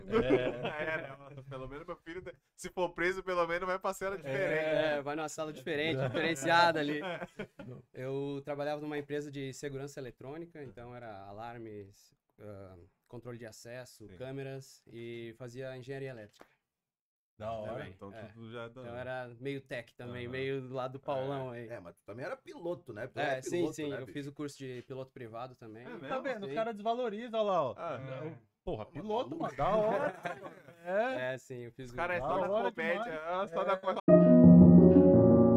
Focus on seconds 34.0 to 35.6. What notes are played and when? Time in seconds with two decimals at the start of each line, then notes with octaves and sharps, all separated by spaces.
34.08 F3 D#5
34.26 B3
34.43 F2
34.61 F2
34.78 F#3
34.95 C#4
35.13 A#2
35.30 A#2